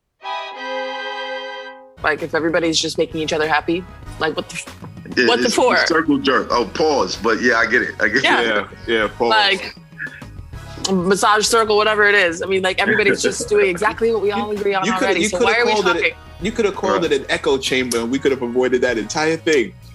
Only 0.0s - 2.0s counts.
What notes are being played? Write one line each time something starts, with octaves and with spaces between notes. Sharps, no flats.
G4 D#5 E5 G#5 B5 D#6
C4 G#4 C5 B5 G6 B6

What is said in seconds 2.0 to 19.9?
Like if everybody's just making each other happy, like what the, f- Yeah, What the for? Circle jerk. Oh, pause. But yeah, I get it. I get Yeah. it. Yeah, yeah. Pause. like massage circle, whatever it is. I mean, like everybody's just doing exactly what we all agree on you coulda- already. you So why are we called it- talking? you could have called Right. it an echo chamber, and we could have avoided that entire thing.